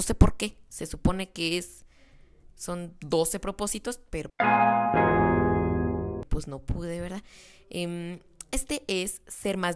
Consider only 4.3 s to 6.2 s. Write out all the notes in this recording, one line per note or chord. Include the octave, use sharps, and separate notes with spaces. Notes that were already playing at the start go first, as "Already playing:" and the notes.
A#2 G#3 B3 F5 G#5
G1 E2 G#2 F#4 G#4